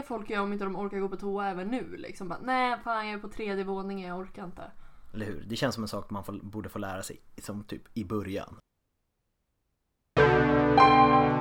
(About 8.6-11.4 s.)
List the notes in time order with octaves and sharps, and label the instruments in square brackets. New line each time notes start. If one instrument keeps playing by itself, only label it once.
[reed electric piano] C2 A4 G6 [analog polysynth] B2 D3
[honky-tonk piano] G5 C6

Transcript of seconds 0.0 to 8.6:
det folk gör om inte de orkar gå på toa även nu? Liksom bara, nej fan jag är på tredje våningen, jag orkar inte. Eller hur? Det känns som en sak man får, borde få lära sig som typ i början.